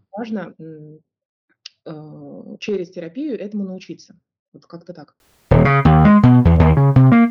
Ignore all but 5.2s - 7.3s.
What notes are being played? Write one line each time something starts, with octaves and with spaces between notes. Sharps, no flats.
D#1
C#3
D#2
G#3
B2
E2
D#2
C#3
C3
A#3